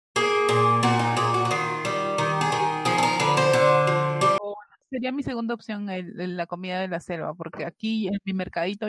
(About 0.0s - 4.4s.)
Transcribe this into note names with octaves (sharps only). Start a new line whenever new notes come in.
A#3 G#4
A#2
A#2 F#4
D#4
A#2 G#4
F#4
F#4
D#3 F4
G3
D#3
G#4
D#3
F3 G#4
A4
A#4
D3 B4
C5
D3
F3
G3 G4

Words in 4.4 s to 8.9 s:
Sería mi segunda opción el, la comida de la selva, porque aquí en mi mercadito